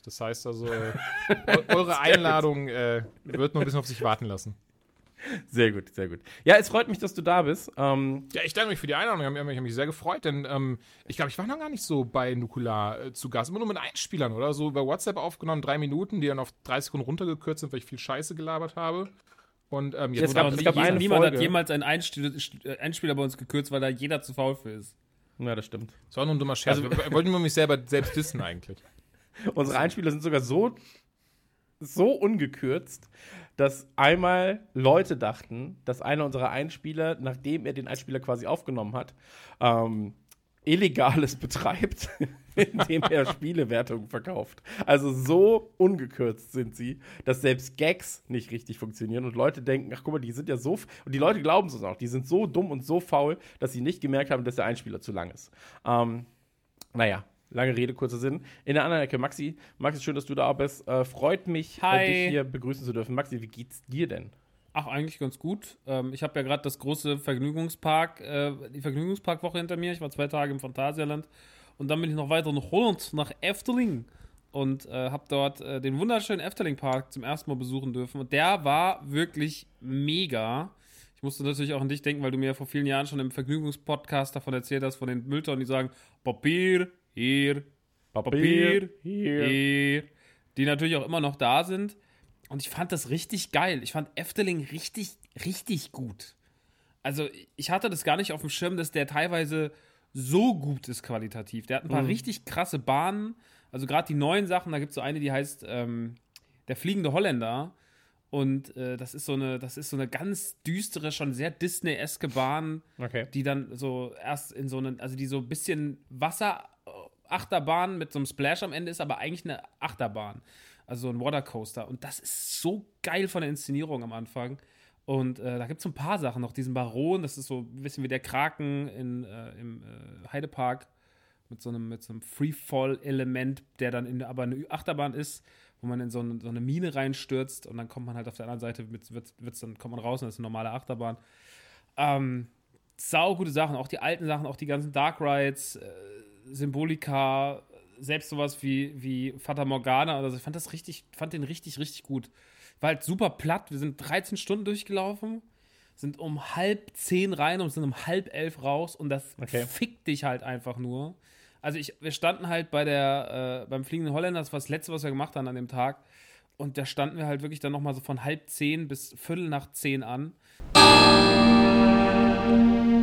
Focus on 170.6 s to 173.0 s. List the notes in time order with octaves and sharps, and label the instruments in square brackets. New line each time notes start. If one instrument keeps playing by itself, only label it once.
[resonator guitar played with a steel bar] A2 F3 G4 [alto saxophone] G3 [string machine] A#3 [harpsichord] D4 D#4 G#5